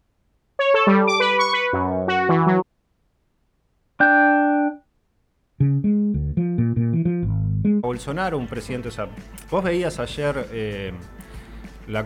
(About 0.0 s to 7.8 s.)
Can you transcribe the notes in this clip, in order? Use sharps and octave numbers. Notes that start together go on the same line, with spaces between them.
C#5
A4
G3
D6
B4
C#6
B4
F#2
F#4
E3
F#3
D4 G5
C#3
G#3
D2
F3
A#2
A#2
E3
F3
G#1
G#3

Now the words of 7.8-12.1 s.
Bolsonaro, un presidente, o sea, vos veías ayer eh, la